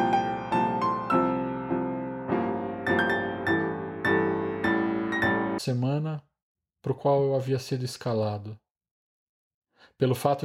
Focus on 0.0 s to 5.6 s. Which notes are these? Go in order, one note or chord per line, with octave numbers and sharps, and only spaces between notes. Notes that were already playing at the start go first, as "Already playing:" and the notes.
Already playing: C2 A#2 F3 G5
G5
C2 A#2 F3 A5
C6
C2 C3 F3 E6
C2 C3 F3
A1 G2 F3 A#3
A1 G2 F3 A#3 A6
G6
A6
A1 G2 E3 A3 A6
A1 G2 E3 A3 A6
A1 A2 G3 A6
A#6
A1 A2 G3 A6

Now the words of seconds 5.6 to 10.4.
semana para o qual eu havia sido escalado. Pelo fato